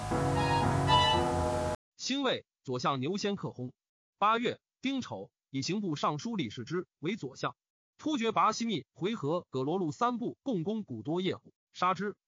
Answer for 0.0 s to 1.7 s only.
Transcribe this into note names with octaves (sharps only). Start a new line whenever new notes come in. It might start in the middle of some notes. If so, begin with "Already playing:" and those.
Already playing: G#1
F#2 C#3 E3
G#1 G#5 A#5
F#2 C#3 E3
F1 A5 B5
E2 C3 F3
F1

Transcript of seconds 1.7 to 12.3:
辛未，左相牛先克薨。八月丁丑，以刑部尚书李世之为左相。突厥拔西密回纥葛罗路三部共攻古多叶户，杀之。